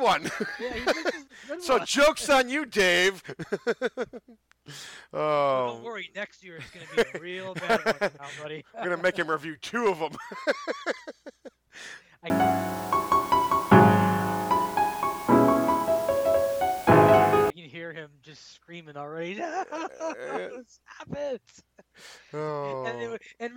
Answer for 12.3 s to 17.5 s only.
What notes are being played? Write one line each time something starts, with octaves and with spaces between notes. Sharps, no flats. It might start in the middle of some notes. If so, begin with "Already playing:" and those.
Already playing: G#2 F#3 C#4 E4
F#5
C#6
C#6
B5
C#6
G#1 G#2 F#3
B5
G#5
C#6
B2 G#3 C#4 E4 B5
C#6
B5
E5
C#5
E5
C#5
F#5
G#1 G#2 E3 G#5
E5
F#5
G#4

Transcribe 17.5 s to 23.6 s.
can hear him just screaming already. No, stop it! oh. And, it, oh. wa- and